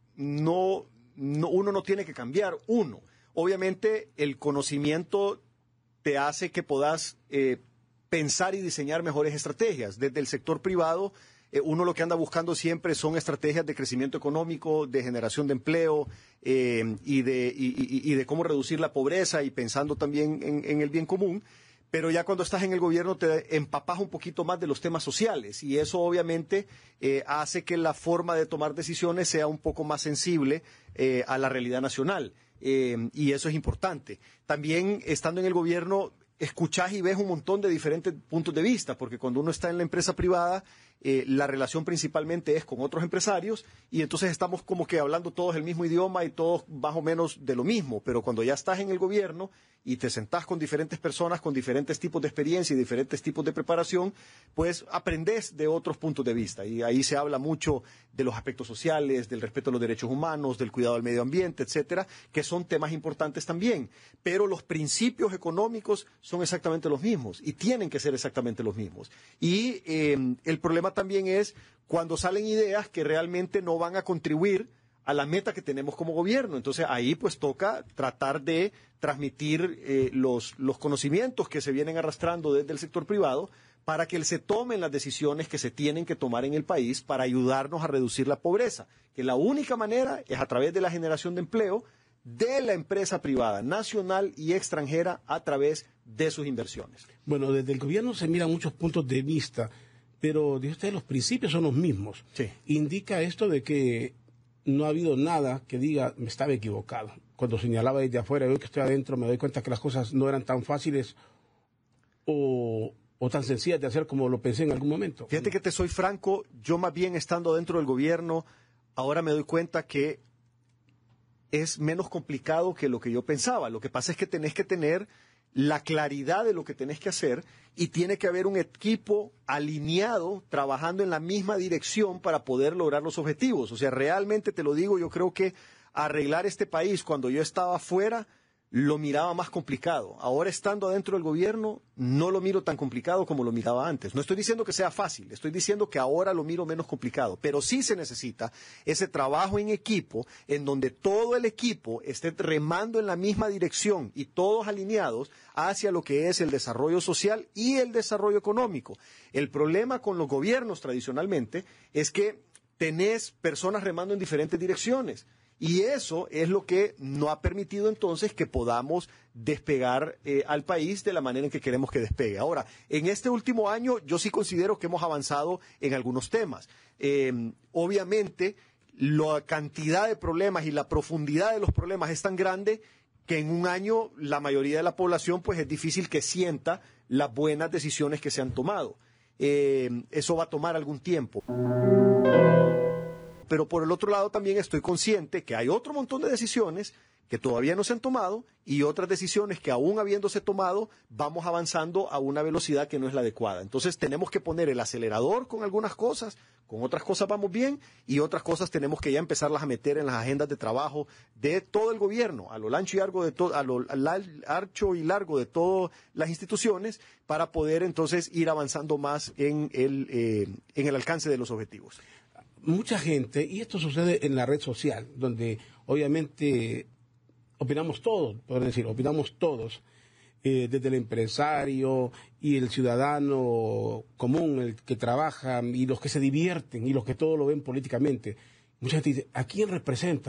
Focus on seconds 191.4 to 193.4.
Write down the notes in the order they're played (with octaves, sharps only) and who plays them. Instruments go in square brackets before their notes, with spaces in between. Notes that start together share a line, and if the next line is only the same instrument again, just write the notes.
[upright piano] B2
B2
G3
B2
B2
C5
E3 B4